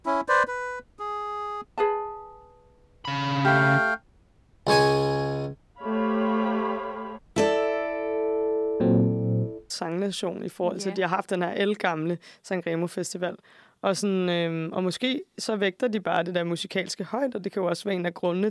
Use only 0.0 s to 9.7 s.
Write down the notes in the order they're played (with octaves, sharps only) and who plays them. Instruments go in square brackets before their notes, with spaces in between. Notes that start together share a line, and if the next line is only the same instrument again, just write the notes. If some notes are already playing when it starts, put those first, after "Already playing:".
[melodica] C#4 E4
B4 C5 D5
B4
G#4
[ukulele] G#4 B4 A5
[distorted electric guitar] C#3 B5
[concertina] A3 F5 G5 [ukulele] G4
[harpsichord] C#2 G#3 C#5 G#5
[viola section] A3 G4 C5 C#5 F5 B5
[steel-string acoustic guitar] E4 A4 D5
[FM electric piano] A#2 F#3 C4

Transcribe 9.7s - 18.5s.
sangnation i forhold til, Ja. at de har haft den her elgamle Sanremo Festival. Og, sådan, øhm, og måske så vægter de bare det der musikalske højt, og det kan jo også være en af grundene